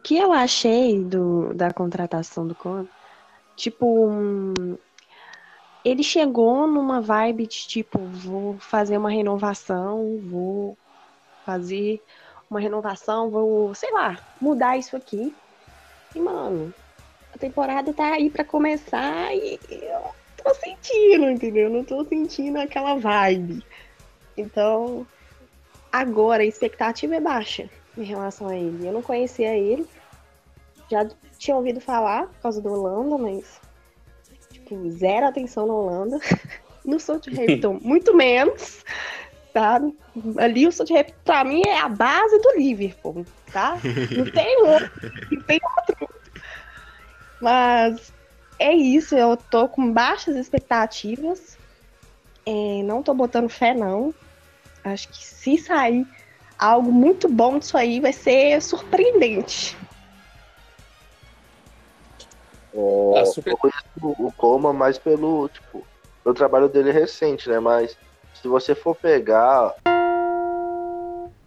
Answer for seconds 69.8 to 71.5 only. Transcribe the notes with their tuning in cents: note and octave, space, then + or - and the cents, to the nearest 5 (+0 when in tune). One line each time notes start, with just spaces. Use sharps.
F4 +0 F5 +0 A#5 +40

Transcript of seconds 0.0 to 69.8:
que eu achei do, da contratação do Conan, tipo, um, ele chegou numa vibe de tipo, vou fazer uma renovação, vou fazer uma renovação, vou, sei lá, mudar isso aqui. E, mano, a temporada tá aí pra começar e eu tô sentindo, entendeu? Não tô sentindo aquela vibe. Então, agora a expectativa é baixa em relação a ele. Eu não conhecia ele, já tinha ouvido falar por causa do Holanda, mas tipo, zero atenção na Holanda. No Southampton, muito menos, tá? Ali o Southampton, pra mim, é a base do Liverpool, tá? Não tem outro, não tem outro. Mas é isso, eu tô com baixas expectativas. É, não tô botando fé, não. Acho que se sair algo muito bom disso aí, vai ser surpreendente. É, ah, Eu conheço o Coma mais pelo, tipo, pelo trabalho dele recente, né? Mas se você for pegar